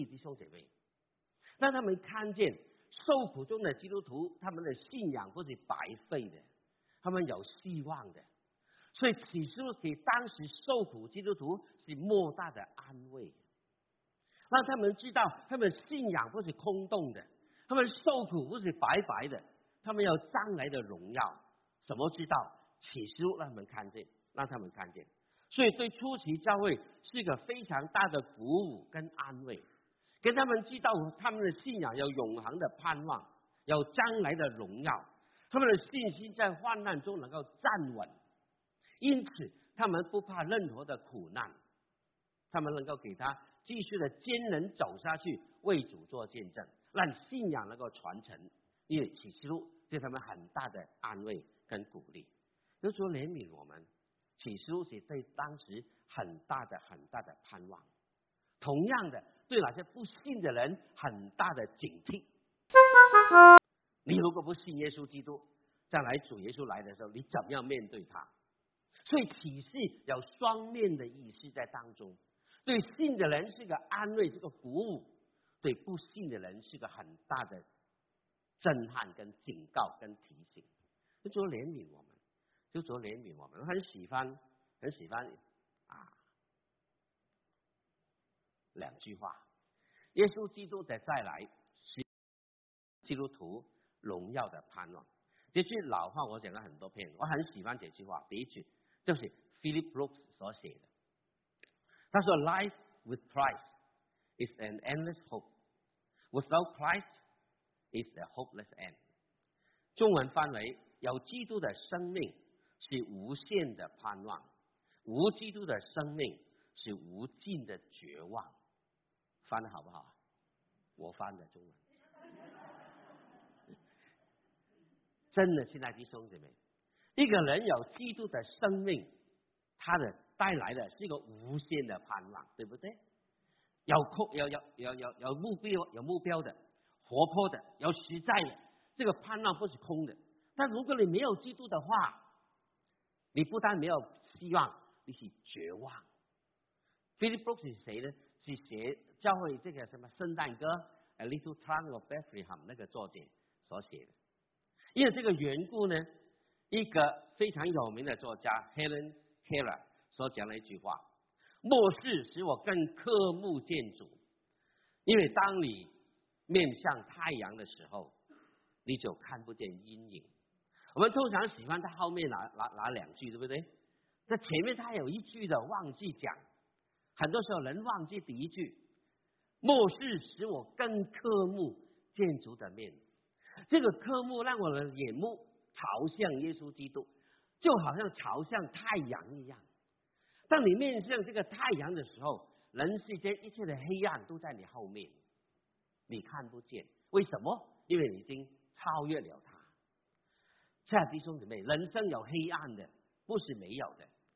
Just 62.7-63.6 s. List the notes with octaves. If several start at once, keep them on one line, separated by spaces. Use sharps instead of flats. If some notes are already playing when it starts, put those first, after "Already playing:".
C5
B4
G#4
F4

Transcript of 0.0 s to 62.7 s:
弟兄姐妹，让他们看见受苦中的基督徒，他们的信仰不是白费的，他们有希望的。所以启示给当时受苦基督徒是莫大的安慰，让他们知道他们信仰不是空洞的，他们受苦不是白白的，他们有将来的荣耀。怎么知道？启示让他们看见，让他们看见。所以对初期教会是一个非常大的鼓舞跟安慰，跟他们知道他们的信仰有永恒的盼望，有将来的荣耀，他们的信心在患难中能够站稳。因此，他们不怕任何的苦难，他们能够给他继续的坚韧走下去，为主做见证，让信仰能够传承。因为启示录对他们很大的安慰跟鼓励，就说怜悯我们。启示录是对当时很大的很大的盼望，同样的对那些不信的人很大的警惕。